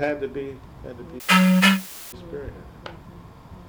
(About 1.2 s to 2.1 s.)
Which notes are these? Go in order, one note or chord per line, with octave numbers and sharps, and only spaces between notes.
F#3
G3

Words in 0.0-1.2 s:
had to be, had to be